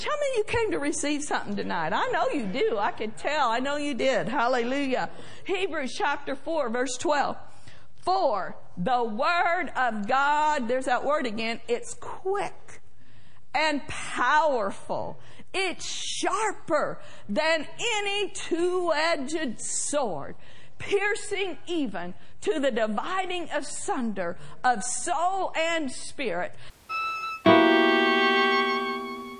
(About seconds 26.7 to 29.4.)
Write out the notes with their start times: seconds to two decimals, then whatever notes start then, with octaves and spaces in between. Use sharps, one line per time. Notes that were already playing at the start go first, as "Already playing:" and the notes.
26.90 E6
27.46 A#3 B3 E4 F#4 G4 C#6